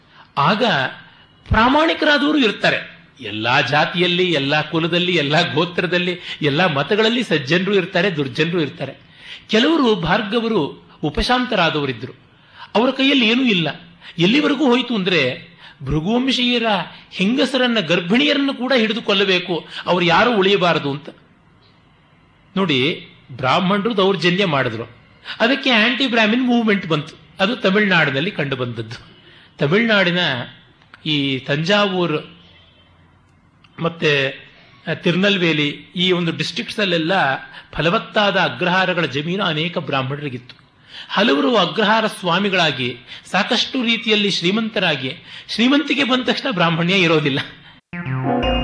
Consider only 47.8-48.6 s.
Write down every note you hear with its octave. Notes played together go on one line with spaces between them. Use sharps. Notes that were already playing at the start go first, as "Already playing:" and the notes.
F3
C3
B3 C#4 F4
A1 C5 D#7 F7